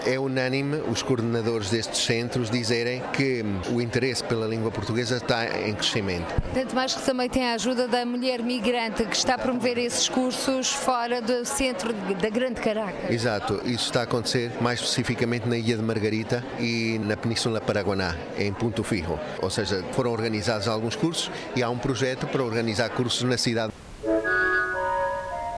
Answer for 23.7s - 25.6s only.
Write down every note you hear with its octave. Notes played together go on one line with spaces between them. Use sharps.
E4 G#4 A4 C#5
F#4 D#6 F#6 G#6
C#5 D#5 A#5 B5
D#5 F5 A#5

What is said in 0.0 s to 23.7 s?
É unânime os coordenadores destes centros dizerem que o interesse pela língua portuguesa está em crescimento. Tanto mais que também tem a ajuda da mulher migrante que está a promover esses cursos fora do centro da Grande Caracas. Exato, isso está a acontecer mais especificamente na Ilha de Margarita e na Península Paraguaná, em Punto Fijo. Ou seja, foram organizados alguns cursos e há um projeto para organizar cursos na cidade